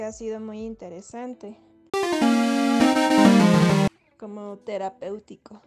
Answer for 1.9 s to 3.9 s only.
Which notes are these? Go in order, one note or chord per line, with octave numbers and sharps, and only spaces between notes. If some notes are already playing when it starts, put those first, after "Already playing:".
G4
F4
D#4
A#3 C#4
C4 D#4
C4 D#4
C4 D#4
G#3
G3 A#3
F3 G#3
D#3
F3
D#3 G3